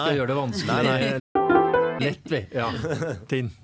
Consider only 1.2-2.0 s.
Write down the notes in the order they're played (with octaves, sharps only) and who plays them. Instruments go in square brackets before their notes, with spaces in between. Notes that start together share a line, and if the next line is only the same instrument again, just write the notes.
[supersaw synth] E3 B3 E4 A4 C5 [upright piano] G4
[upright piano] F4
G4
B4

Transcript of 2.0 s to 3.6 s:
lett, vi. Ja. Tinn.